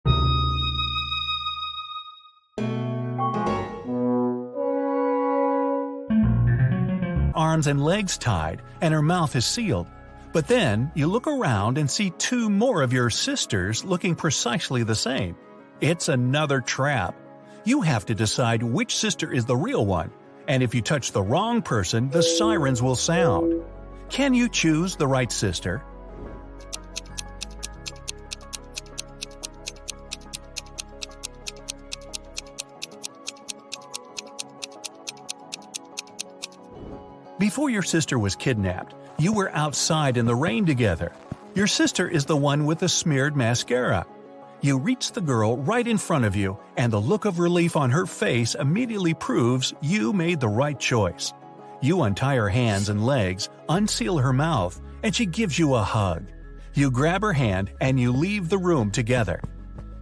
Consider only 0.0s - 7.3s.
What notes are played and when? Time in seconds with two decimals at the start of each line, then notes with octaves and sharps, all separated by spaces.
0.06 D2 C3 D#3 D#6
2.58 B2 A3
3.18 G5 C#6
3.34 F3 G#3
3.46 G1 F#4 A4 A#4 C#5
3.86 B2 B3
4.55 C#4 B4 C#5
6.10 A3
6.23 A#1
6.47 A#2
6.59 C3
6.71 F#3
6.88 F#3
7.02 F3
7.16 C#2